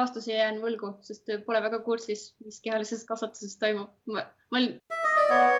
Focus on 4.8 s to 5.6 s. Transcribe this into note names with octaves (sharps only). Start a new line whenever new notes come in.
E5
D#5
D5
B3 C#5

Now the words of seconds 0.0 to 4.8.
vastuse jään võlgu, sest pole väga kursis, mis kehalises kasvatuses toimub. ma